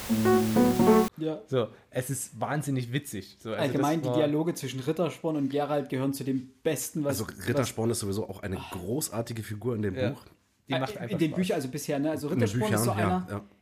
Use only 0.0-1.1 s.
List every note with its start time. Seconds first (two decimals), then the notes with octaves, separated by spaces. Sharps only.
0.09 A2
0.25 F#4
0.32 A2
0.56 F#3 B3
0.79 F#3
0.87 A3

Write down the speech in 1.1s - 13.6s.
Ja. So, es ist wahnsinnig witzig. So, also Allgemein, die Dialoge zwischen Rittersporn und Geralt gehören zu dem Besten, was. Also Rittersporn ist sowieso auch eine großartige Figur in dem Ja. Buch. Die was, macht äh, einfach in den Spaß. Büchern, also bisher, ne? Also Rittersporn ist so einer, ja.